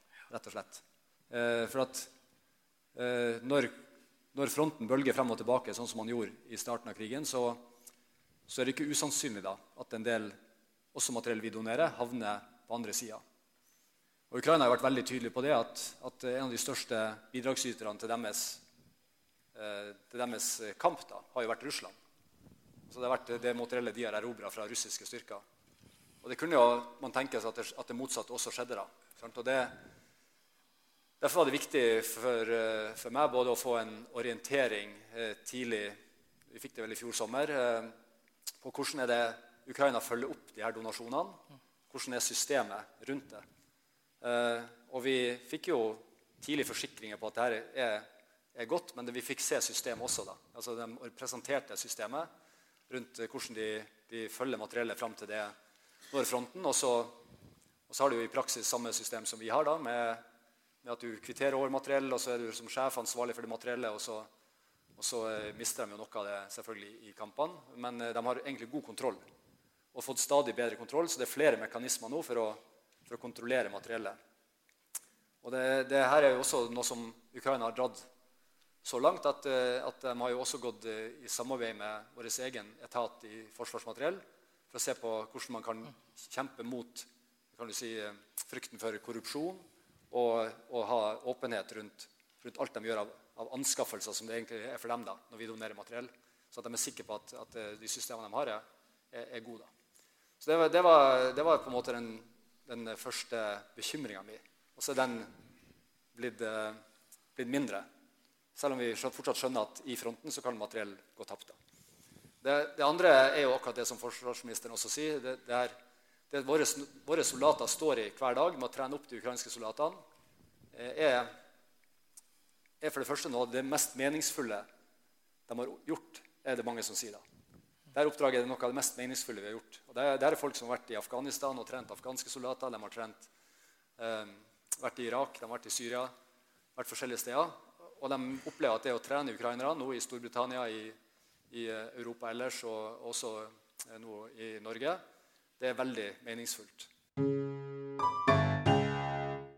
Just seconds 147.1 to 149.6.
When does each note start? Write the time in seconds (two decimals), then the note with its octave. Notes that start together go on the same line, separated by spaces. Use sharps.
147.17 C#3
147.99 B5 D6
148.27 G1 E5 C#6 A6 D7
148.66 C#2 G5 F7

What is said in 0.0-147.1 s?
rett og slett. Eh, for at eh, når, når, fronten bølger frem og tilbake, sånn som man gjorde i starten av krigen, så, så er det ikke usannsynlig da, at en del også materiell vi donerer, havner på andre sida. Og Ukraina har vært veldig tydelig på det, at, at en av de største bidragsyterne til deres, til deres kamp da, har jo vært Russland. Så det har vært det materiellet de har erobra fra russiske styrker. Og det kunne jo man tenke seg at det, at det motsatte også skjedde. da. Og det, derfor var det viktig for, eh, for, meg både å få en orientering eh, tidlig vi fikk det vel i fjor sommer, på hvordan er det Ukraina følger opp de her donasjonene. Hvordan er systemet rundt det? Eh, og vi fikk jo tidlig forsikringer på at dette er, er godt, men det, vi fikk se systemet også. da. Altså De presenterte systemet rundt hvordan de, de følger materiellet fram til det når fronten. Og så, og så, har jo i praksis samme system som vi har, da, med, med at du kvitterer over materiell, og så er du som sjef ansvarlig for det materiellet. og så, og så uh, mister de jo noe av det selvfølgelig i kampene, men uh, de har egentlig god kontroll. Og fått stadig bedre kontroll, så det er flere mekanismer nå for å for å kontrollere materiellet. Og det, det, her er jo også noe som Ukraina har dratt så langt at, eh, at de har jo også gått eh, i samarbeid med vår egen etat i Forsvarsmateriell for å se på hvordan man kan kjempe mot kan si, eh, frykten for korrupsjon og, og ha åpenhet rundt, rundt, alt de gjør av, av, anskaffelser som det egentlig er for dem da, når vi donerer materiell. Så at de er sikre på at, at de systemene de har, er, er gode. Så det, det, var, det var på en måte den den første bekymringa mi. Og så er den blitt, eh, blitt, mindre. Selv om vi fortsatt skjønner at i fronten så kan materiell gå tapt. Det, det, andre er jo akkurat det som forsvarsministeren også sier. Det, det er, det våre, våre, soldater står i hver dag med å trene opp de ukrainske soldatene, eh, er, er for det første noe av det mest meningsfulle de har gjort, er det mange som sier. da. Dette oppdraget er noe av det mest meningsfulle vi har gjort. Og det, er, folk som har vært i Afghanistan og trent afghanske soldater. De har trent, eh, vært i Irak, de har vært i Syria, vært forskjellige steder. Og de opplever at det å trene ukrainere nå i Storbritannia, i, i Europa ellers og også eh, nå i Norge, det er veldig meningsfullt.